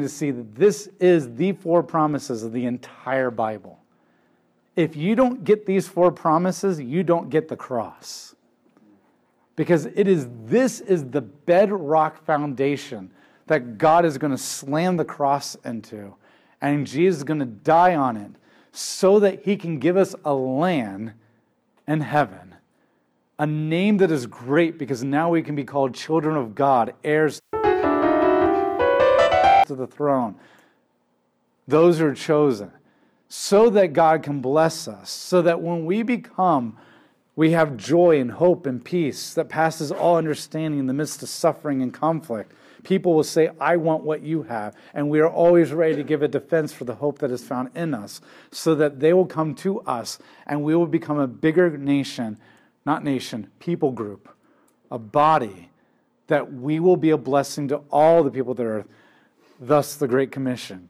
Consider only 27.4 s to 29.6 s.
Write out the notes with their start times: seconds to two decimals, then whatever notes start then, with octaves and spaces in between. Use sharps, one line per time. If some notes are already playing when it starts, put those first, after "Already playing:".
27.53 A4
27.64 F#4 G#4
27.83 D4 E4
28.02 D#4 F4
28.22 E4 F#4
28.41 F4 G4
28.79 B4 C#5
29.00 C5 D5
29.18 D5 E5
29.31 E5 F#5
29.44 F5 G5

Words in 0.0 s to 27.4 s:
to see that this is the four promises of the entire Bible. If you don't get these four promises, you don't get the cross. Because it is this is the bedrock foundation that God is going to slam the cross into, and Jesus is going to die on it so that he can give us a land in heaven a name that is great because now we can be called children of God, heirs